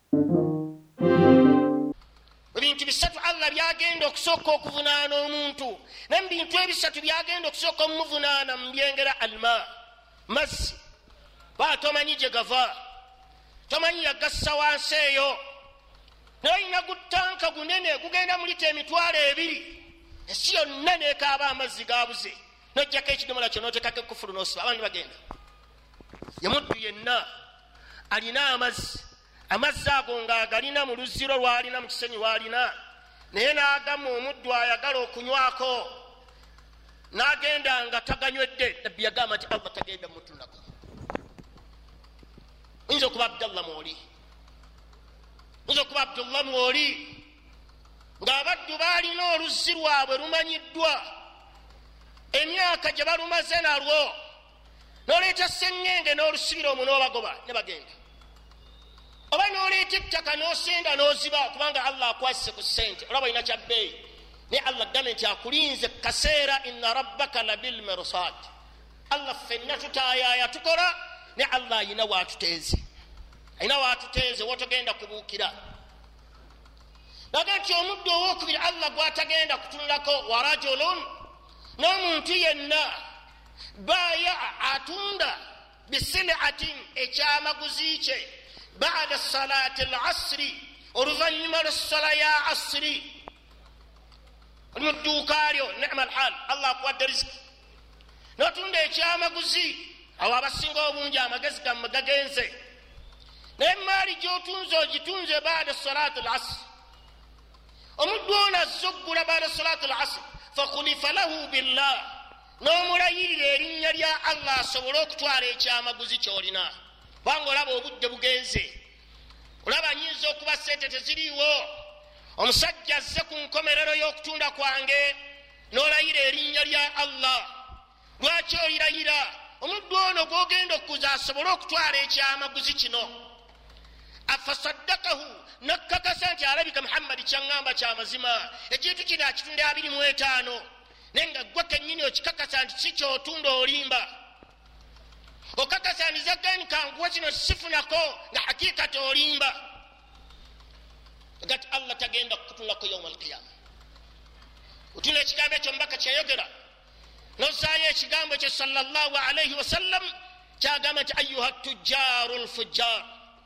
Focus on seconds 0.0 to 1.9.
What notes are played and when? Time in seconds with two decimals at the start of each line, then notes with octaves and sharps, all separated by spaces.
0.13 D3
0.29 F3
0.34 D#3
1.00 F3 C4 G4 C5
1.16 F3
1.23 D#3
1.45 D3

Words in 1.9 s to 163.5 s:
ebintu bisatu allah byagenda okusooka okuvunaana omuntu. Naye mubintu ebisatu byagenda okusooka omumuvunaana mubyengera alma mazzi. Baa tomanyi gye gava. Tomanyi yagassa wansi eyo. Naye olina gutanka gunene gugenda mulita emitwalo ebiri. Esi yonna nekaaba amazzi gabuze nojjako ekidomola kyo notekako ekufulu nosiba abandi bagenda. Yemuddu yenna alina amazzi. Amazzi ago ngaagalina mu luziro lwalina mu kisenyi lwalina naye n'agamu omuddu ayagala okunywako. N'agenda nga taganywedde. Nabbi yagamba nti allah tagenda mutunako oyinza okuba abdallah mwoli. Oyinza okuba abdullah mwoli. Ng'abaddu baalina oluzzi lwabwe lumanyiddwa. Emyaka gye balumaze nalwo noleeta seŋŋenge n'olusibira omu n'obagoba ne bagenda oba noleeta ettaka n'osenda n'oziba kubanga allah akwasise ku ssente olaba olina kyabbeeyi naye allah gambe nti akulinze kaseera inna rabbaka labilmirsad allah ffenna tutaayaaya tukola ne allah ayina watuteeze. Ayina watuteeze wotogenda kubuukira. Naga nti omuddu owokubiri allah gwatagenda kutunulako warajulun n'omuntu yenna baya atunda bisiliatin ekyamaguzi kye bada salati lasiri oluvanyuma lwesala ya asiri oli mu dduuka lyo nema alhal allah akuwadde riziki notunda ekyamaguzi awo abasinga obungi amagezi gamme gagenze naye emaali gyotunze ogitunze bada salati lasiri omuddu ono azze okugula bada salati lasiri fakulifa lahu billah n'omulayirira erinnya lya allah asobole okutwala ekyamaguzi kyolina kubanga olaba obudde bugenze. Olaba nyinza okuba sente teziriiwo. Omusajja azze ku nkomerero y'okutunda kwange n'olayira erinnya lya allah. Lwaki oyirayira? Omuddu ono gwogenda okuza asobole okutwala ekyamaguzi kino. Afasaddakahu nakkakasa nti alabika muhammadi kyaŋŋamba kyamazima ekintu kino akitunda abiri mu etaano. Naye nga gwe kennyini okikakasa nti si kyotunda olimba okakasa nti zagani kanguwa kino sifunako nga hakikati olimba gati allah tagenda kukutunako yauma alqiyama. Otunda ekigambo ekyo mubaka kyayogera nozaayo ekigambo ekyo salllahu alaihi wasallam kyagamba nti ayuha tujjaru lfujjar